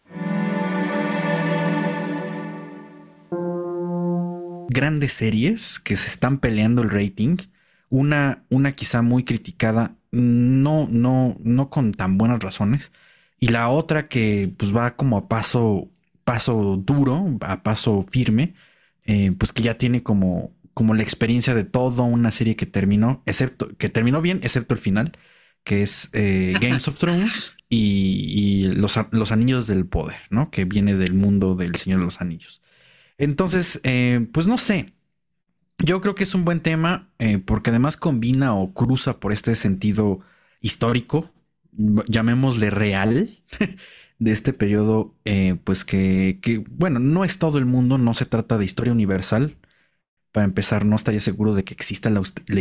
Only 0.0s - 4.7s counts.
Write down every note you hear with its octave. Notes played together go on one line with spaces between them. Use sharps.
E3 F#3 G#3 D4
F3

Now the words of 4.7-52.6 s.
grandes series que se están peleando el rating. Una, una quizá muy criticada, no, no, no con tan buenas razones. Y la otra que pues va como a paso, paso duro, a paso firme, eh, pues que ya tiene como, como la experiencia de toda una serie que terminó, excepto, que terminó bien, excepto el final, que es eh, Games of Thrones y, y los, los Anillos del Poder, ¿no? Que viene del mundo del Señor de los Anillos. Entonces, eh, pues no sé. Yo creo que es un buen tema eh, porque además combina o cruza por este sentido histórico, llamémosle real, de este periodo, eh, pues que, bueno, no es todo el mundo, no se trata de historia universal. Para empezar, no estaría seguro de que exista la